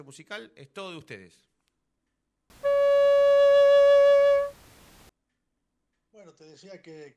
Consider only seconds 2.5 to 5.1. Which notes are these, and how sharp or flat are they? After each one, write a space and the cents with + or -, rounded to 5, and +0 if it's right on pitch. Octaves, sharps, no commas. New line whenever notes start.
C#5 +30